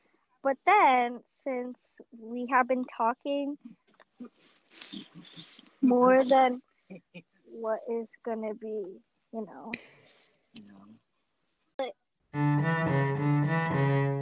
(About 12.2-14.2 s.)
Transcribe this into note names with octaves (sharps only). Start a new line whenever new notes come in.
D3
E3
C#3
D3
E3
C#3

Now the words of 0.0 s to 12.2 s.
But then since we have been talking more than what is gonna be, you know. But